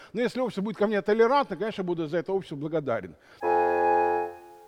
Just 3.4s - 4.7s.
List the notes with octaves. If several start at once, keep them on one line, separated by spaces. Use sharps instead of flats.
F2 G#5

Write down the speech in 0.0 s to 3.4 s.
Но если общество будет ко мне толерантно, конечно, буду за это общество благодарен.